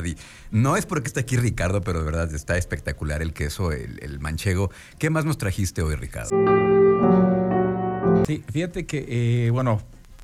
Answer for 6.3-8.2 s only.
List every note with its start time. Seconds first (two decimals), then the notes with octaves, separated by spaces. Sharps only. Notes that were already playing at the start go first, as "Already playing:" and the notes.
Already playing: A2 F3 G4
6.47 G4
6.99 A#2 F#3
7.51 F#4
8.03 A2 F3 G4